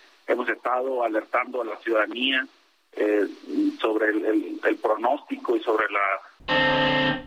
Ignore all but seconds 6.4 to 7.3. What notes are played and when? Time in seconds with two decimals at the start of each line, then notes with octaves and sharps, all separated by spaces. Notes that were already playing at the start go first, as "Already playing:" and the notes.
6.49 D3 C4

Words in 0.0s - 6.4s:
Hemos estado alertando a la ciudadanía eh, sobre el, el, el, pronóstico y sobre la